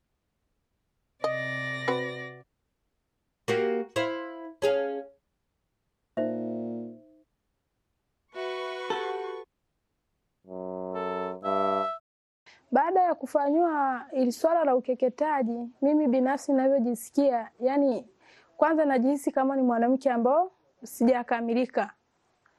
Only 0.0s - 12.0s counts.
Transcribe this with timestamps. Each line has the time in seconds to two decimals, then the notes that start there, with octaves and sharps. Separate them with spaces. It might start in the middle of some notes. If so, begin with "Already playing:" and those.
1.24 C3 D5 D#5 A#6
1.88 C4 F#4 B4
3.48 A#3 F#4 G4
3.96 E4 C5 F5
4.62 C#4 G#4 F5
6.17 A#2 D#4 C5 E5
8.35 F#4 B4 E5 C#6
8.90 G4 A4 F#5
10.47 F#2
10.94 A4
11.44 G2 E5